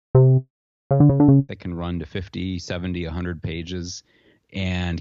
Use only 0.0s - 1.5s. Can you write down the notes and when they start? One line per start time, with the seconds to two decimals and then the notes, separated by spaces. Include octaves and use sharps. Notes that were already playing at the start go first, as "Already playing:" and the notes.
0.15 C3
0.91 C#3
1.00 D3
1.09 C#3
1.20 D3
1.28 C#3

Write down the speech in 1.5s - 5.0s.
that can run to 50, 70, 100 pages and